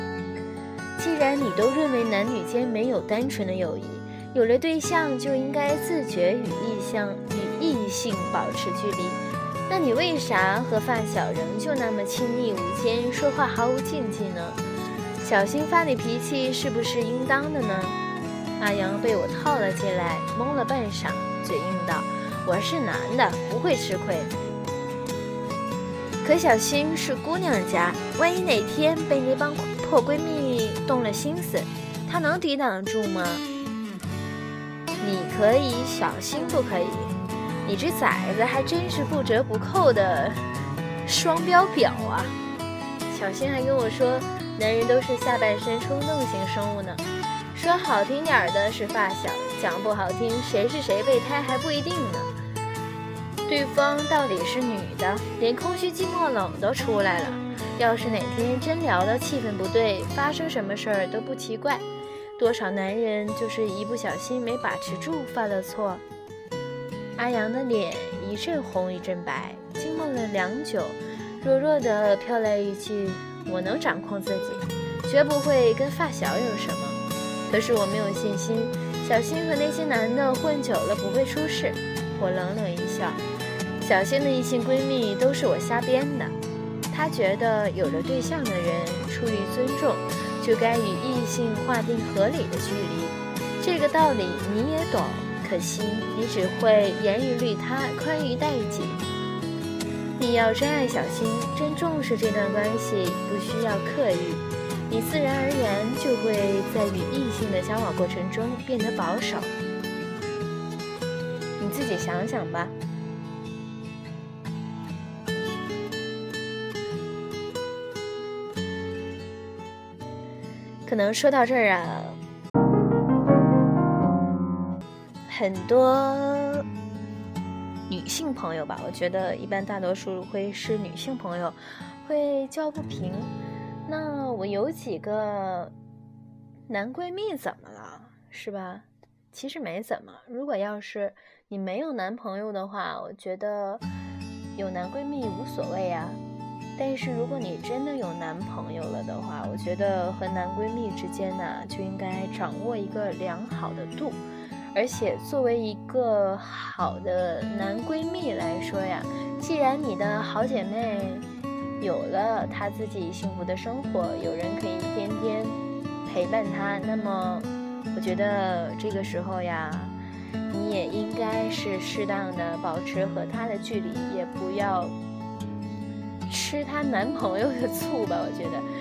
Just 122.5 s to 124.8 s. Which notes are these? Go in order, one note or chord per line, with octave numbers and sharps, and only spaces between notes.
C2 C3 D#3 A#3 A#4
G#4
A#4
C4 C5
C2 C3 D#3 A#3 C#4 C#5
C4 C5
F4 F5
F#2 F3 C4